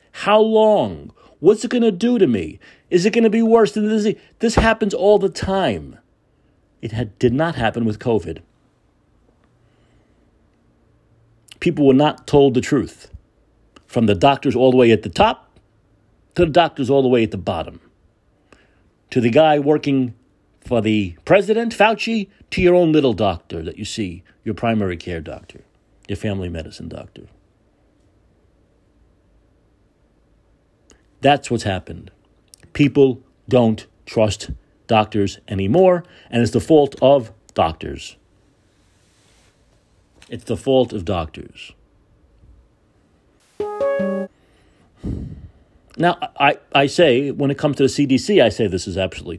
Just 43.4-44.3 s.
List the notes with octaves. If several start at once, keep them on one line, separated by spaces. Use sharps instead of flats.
G#4
C#5
G3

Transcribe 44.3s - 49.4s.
Now, I, I say, when it comes to the CDC, I say this is absolutely